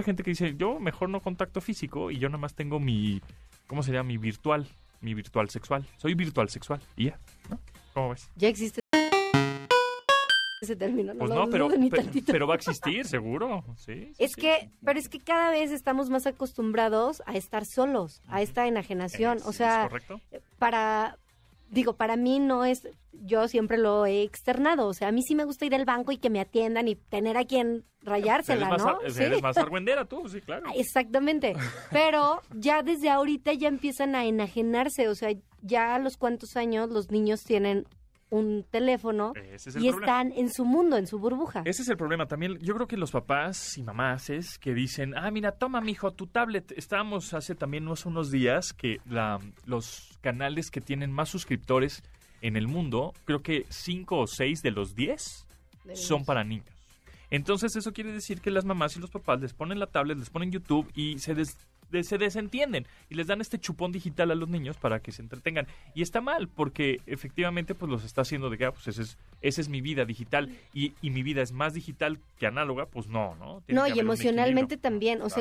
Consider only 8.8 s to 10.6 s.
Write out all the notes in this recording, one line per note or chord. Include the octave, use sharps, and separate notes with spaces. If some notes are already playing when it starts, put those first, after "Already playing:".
D#4
G4
C#3
B4
C#5
G6